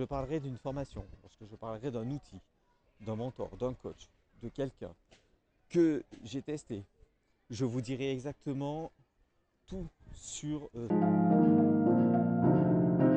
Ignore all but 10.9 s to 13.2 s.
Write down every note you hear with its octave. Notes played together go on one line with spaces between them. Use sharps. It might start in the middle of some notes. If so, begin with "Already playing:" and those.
Already playing: G#2 F3 G#3
F5
G#2 D#3 A#3 D#4
F5
A#2 F3 C4
F5
D2 C3 F3 C4 D#4
C3 F3 C4 D#4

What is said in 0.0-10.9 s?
parlerai d'une formation, lorsque je parlerai d'un outil, d'un mentor, d'un coach, de quelqu'un que j'ai testé, je vous dirai exactement tout sur euh,